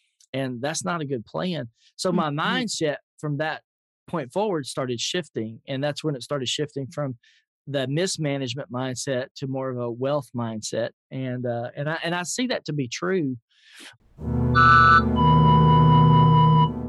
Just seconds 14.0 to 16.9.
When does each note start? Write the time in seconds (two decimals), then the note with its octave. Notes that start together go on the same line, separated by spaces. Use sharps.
14.21 D#2 B2 A3
14.55 D6 E6 F#6
15.17 D#3 B5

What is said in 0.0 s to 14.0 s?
And that's not a good plan. So my Mhm. mindset from that point forward started shifting. And that's when it started shifting from the mismanagement mindset to more of a wealth mindset. And, uh, and I, and I see that to be true